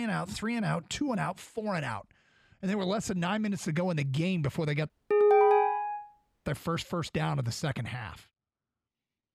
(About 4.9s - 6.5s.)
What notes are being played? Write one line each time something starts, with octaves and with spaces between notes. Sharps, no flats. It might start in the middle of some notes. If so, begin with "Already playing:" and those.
G#4
G#4
G5
B5
G#5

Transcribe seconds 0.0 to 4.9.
and out, three and out, two and out, four and out. And there were less than nine minutes to go in the game before they got